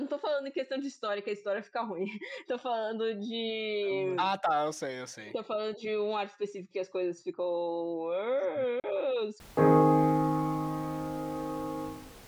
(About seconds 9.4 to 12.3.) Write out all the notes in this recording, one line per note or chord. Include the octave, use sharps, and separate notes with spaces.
D#3 C4 G#4